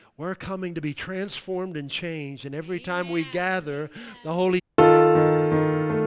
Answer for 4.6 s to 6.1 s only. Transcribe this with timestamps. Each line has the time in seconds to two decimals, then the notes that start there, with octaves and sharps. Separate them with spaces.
4.78 D#3 F4 A4
5.15 D#3
5.52 D#3
5.90 A3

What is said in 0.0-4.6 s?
We're coming to be transformed and changed. And every time we gather, the Holy